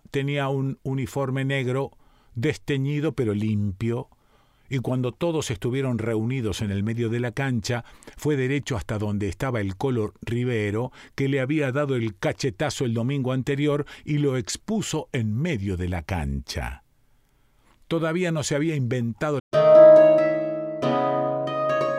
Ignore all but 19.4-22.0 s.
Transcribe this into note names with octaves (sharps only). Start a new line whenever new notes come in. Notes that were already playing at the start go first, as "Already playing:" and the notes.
D#3 A3 D#4
E4
C#5
E5
C#3 E3 G#3 B3
D#5
C#5
C#5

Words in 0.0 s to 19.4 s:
tenía un uniforme negro, desteñido pero limpio, y cuando todos estuvieron reunidos en el medio de la cancha, fue derecho hasta donde estaba el Colo Rivero, que le había dado el cachetazo el domingo anterior y lo expuso en medio de la cancha. Todavía no se había inventado